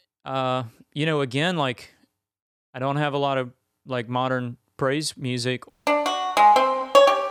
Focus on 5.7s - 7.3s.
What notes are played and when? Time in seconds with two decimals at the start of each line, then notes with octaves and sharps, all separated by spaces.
5.87 D4
6.06 F#4
6.37 G#3
6.56 C4
6.95 C#5
7.07 G4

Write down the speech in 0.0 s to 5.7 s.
uh you know again like i don't have a lot of like modern praise music